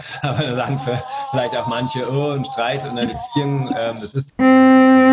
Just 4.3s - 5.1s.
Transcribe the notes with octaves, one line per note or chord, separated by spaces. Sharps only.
C4